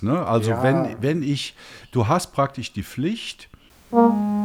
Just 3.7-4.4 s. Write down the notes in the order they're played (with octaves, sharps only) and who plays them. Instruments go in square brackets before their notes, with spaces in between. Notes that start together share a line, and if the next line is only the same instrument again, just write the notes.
[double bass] G#3 [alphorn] A#3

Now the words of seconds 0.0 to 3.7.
Ne? Also ja. wenn, wenn ich, du hast praktisch die Pflicht,